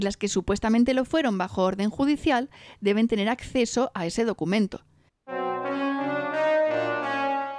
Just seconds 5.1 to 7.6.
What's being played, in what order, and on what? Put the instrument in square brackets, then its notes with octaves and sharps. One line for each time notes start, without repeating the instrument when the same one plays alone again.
[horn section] B2 F#3 C4
C#4
C#3 F#3 D4
D#4
A#2 F#3 D4
C#4